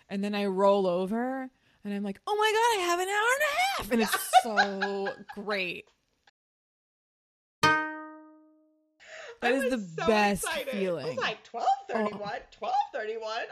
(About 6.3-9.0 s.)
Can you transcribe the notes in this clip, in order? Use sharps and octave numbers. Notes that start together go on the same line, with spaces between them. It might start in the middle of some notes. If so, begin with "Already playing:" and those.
D#4 D#5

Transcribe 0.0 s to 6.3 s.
And then I roll over and I'm like, oh my god, I have an hour and a half, and it's so great.